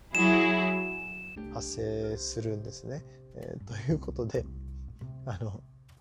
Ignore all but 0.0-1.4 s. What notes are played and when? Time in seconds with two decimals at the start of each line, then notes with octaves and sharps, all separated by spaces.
0.14 F#3 E4 G#4 E7